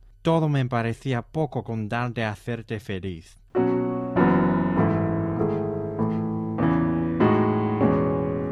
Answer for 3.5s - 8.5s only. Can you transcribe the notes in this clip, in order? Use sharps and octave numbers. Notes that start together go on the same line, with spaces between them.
B2 F#3 C#4 F#4
F#1 F#2 E3 B3
A1 G#2 E3 A3 E4
G#2 D#3 A3 E4 G#4
A2 E3 A3
E2 C#3 E3
A2 G#3 D#4 F#4
E2 B2 G#3 C#4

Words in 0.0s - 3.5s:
Todo me parecía poco con tal de hacerte feliz.